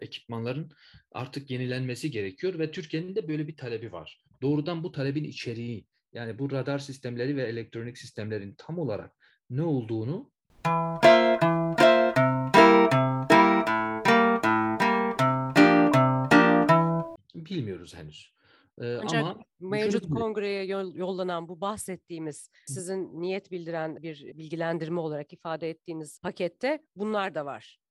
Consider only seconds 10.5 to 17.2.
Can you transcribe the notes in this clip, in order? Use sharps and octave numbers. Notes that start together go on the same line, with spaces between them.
E3
A#3 F4 C5 E5
E3
A#3 F4 C5 E5
C3
G3 A#3 E4 A#4
C3
G3 A#3 E4 A#4
A2
G3 A#3
A2
G3 A#3
C3
F3 A#3 D4 G4
C3
F3 A#3 D4 G4
E3